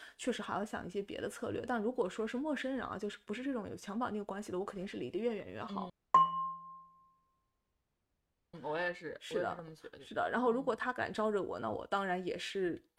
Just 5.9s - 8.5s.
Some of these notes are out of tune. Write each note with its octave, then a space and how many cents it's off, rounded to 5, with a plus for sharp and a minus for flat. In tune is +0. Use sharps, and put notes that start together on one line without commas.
C6 +20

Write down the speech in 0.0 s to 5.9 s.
确实还要想一些别的策略。但如果说是陌生人啊，就是不是这种有强绑定关系的，我肯定是离得越远越好。